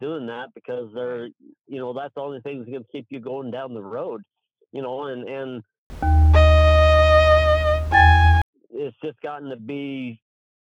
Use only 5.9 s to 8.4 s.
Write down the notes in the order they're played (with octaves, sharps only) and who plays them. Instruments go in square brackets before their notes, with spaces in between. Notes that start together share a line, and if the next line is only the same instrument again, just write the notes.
[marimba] D#2
[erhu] D#5
[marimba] E2 G5 A6 [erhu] G#5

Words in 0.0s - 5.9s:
doing that because they're, you know, that's the only thing that's going to keep you going down the road. You know, and and